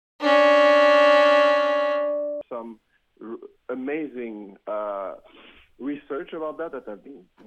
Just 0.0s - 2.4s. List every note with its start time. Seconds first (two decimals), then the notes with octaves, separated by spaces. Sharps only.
0.20 C#4 D4